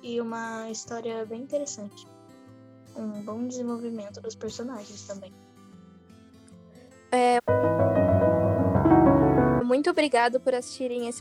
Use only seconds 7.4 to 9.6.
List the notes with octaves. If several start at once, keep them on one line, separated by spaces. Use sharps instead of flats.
G#1 B4 D#5
E3 B4 D#5
G#1 C#5 E5
F#2 D#5
G#1 E5
B4 D#5
E3
G#1
F#2
C#2
E4
E3 D#4 F#4
C#2 C#4 E4
C#3 F#4 A4
B3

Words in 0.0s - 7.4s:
e uma história bem interessante. Um bom desenvolvimento dos personagens também. É,